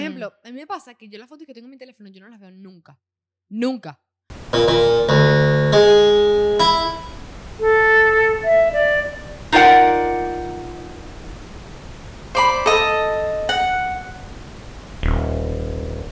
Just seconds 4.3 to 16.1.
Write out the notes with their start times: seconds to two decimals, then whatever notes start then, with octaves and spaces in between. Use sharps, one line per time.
4.53 A#2
4.68 A#2
5.09 D2
5.73 G#3
6.60 E4
7.60 A4
8.44 E5
8.73 D5
9.52 D#4 F4 A#4 D5 F#5
12.35 C5 D5 B5
12.66 A4 D#5
13.49 F#5
15.03 D#1